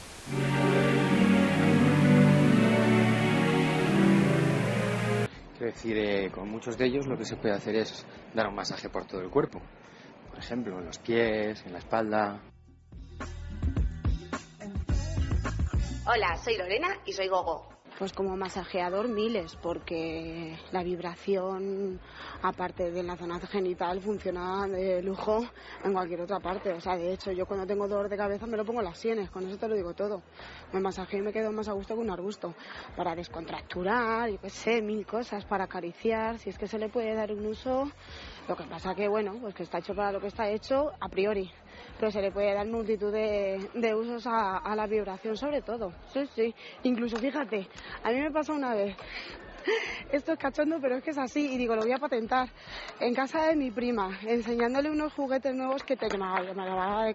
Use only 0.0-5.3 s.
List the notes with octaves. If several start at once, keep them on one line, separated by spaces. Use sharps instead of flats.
C#3 F#3 A#3 D4 G4
G2 D#3 F#3 A#3 C#4
G2 D3 F#3 B3 D4
A#2 F#3 A3 D4 F#4
D#3 F#3 A#3 C#4 F#4
F#2 C#3 E3 G3
A#2 F3 G#3